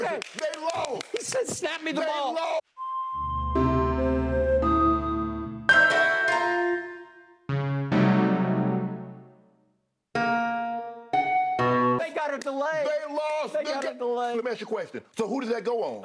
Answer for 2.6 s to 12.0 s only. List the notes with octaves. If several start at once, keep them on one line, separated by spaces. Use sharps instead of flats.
C6
D2 B2
C3
C5
A2 D#6
D#4 C5 E5 G6
E4 F#4 A4
F4 A#5
C#3
C3 F#3 G3 A3 D#4
A#3
F#5
B2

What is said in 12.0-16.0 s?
They got a delay. They lost. They got ga- a delay. Let me ask you a question. So who does that go on?